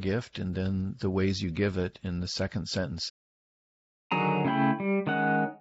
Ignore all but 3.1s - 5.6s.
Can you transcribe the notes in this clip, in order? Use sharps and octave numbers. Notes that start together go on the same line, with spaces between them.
D3 D#3 F#3 G#4 A#5
C#3 A3 E4 G5 B5
G3
D#3 G#3 C#4 F#5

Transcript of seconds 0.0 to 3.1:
gift and then the ways you give it in the second sentence